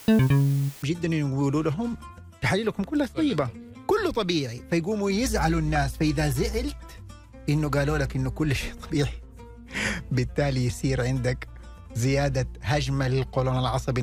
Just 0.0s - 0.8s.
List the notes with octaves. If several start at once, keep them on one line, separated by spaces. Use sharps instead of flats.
A3
C3
C#3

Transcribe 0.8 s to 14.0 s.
جدا يقولوا لهم تحاليلكم كلها طيبة كله طبيعي. فيقوموا يزعلوا الناس. فإذا زعلت إنه قالوا لك إنه كل شيء طبيعي بالتالي يصير عندك زيادة هجمة للقولون العصبي